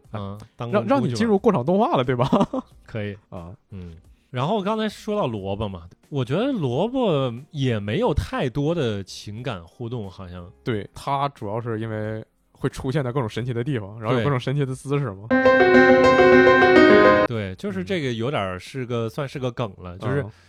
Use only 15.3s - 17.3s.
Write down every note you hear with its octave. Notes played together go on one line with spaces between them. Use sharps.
C4
C5
F#4
C4
C4
C5
F#4
C4
C5
F#4
D#4
G#3
C5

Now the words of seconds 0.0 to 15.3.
嗯，当让让你进入过场动画了，对吧？可以，啊，嗯。然后刚才说到萝卜嘛，我觉得萝卜也没有太多的情感互动，好像对，它主要是因为会出现在各种神奇的地方，然后有各种神奇的姿势嘛。